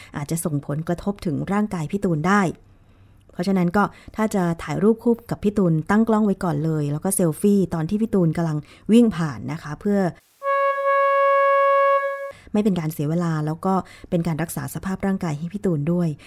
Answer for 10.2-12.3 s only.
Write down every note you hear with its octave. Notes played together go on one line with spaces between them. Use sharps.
C#5
C#5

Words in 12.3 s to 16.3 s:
ไม่เป็นการเสียเวลาแล้วก็เป็นการรักษาสภาพร่างกายให้พี่ตูนด้วย